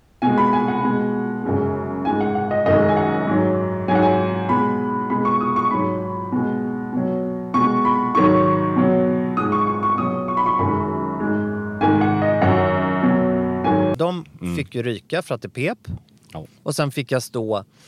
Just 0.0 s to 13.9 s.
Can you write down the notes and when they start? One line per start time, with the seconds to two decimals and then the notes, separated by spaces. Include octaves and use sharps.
0.22 B2 G#3 G#5
0.38 B5
0.53 G#5
0.68 F#5
0.83 B2 G#3
1.44 F#2 C#3 G#3
2.05 G#2 G#5
2.09 G#3
2.21 F#5
2.35 F#5
2.51 D#5
2.66 F#2 D#3 G#3 D#5
2.88 G#5
2.97 F#5
3.27 G#2 F#3
3.88 F#3 G#5
3.91 G#2 F#5
4.02 G#5
4.49 B2 G#3 B5
5.10 B2 G#3 B5
5.25 C#6
5.41 D#6
5.56 C#6
5.71 G#2 F#3 B5
6.32 B2 G#3
6.93 B2 F#3
7.54 B2 G#3 C#6
7.85 B5
8.15 G#2 D#3 F#3 C#6
8.76 B2 F#3
9.37 G#2 G#3 D#6
9.52 C#6
9.67 C#6
9.83 C#6
9.98 B2 F#3 D#6
10.28 C#6
10.37 B5
10.46 C#6
10.59 F#2 D#3 G#3 B5
11.20 G#2 G#3
11.81 G#2 D#3 G#3 G#5
12.01 F#5
12.22 D#5
12.41 F#2 D#3 F#3 F#5
13.03 B2 F#3
13.64 G#2 D#3 F#3 G#5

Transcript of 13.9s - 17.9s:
De Mm. fick ju ryka för att det pep. Ja. Och sen fick jag stå